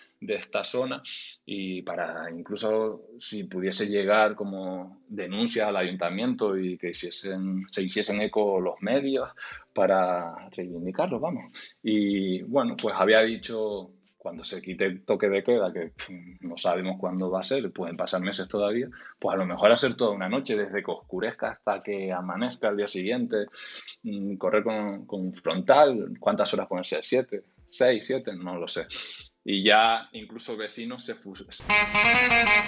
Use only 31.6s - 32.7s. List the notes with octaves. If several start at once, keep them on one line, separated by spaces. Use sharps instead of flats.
G#3
G#3
A#3
B3
A#3
G#3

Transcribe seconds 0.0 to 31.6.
de esta zona y para incluso si pudiese llegar como denuncia al ayuntamiento y que se hiciesen eco los medios para reivindicarlo, vamos. Y bueno, pues había dicho cuando se quite el toque de queda, que no sabemos cuándo va a ser, pueden pasar meses todavía, pues a lo mejor hacer toda una noche, desde que oscurezca hasta que amanezca al día siguiente, mm, correr con, un frontal, ¿cuántas horas pueden ser? ¿Siete? ¿Seis? ¿Siete? No lo sé. Y ya incluso vecinos se,